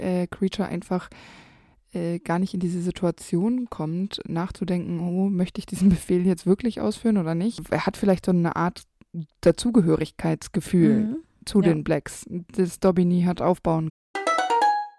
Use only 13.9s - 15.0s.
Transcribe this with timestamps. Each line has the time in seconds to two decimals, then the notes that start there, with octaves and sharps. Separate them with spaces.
14.15 G4
14.27 E5
14.38 F#5
14.50 A#4
14.62 G#5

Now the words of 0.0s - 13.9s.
äh, Creature einfach äh, gar nicht in diese Situation kommt, nachzudenken, oh, möchte ich diesen Befehl jetzt wirklich ausführen oder nicht? Er hat vielleicht so eine Art Dazugehörigkeitsgefühl Mhm. Zu Ja. den Blacks, das Dobby nie hat aufbauen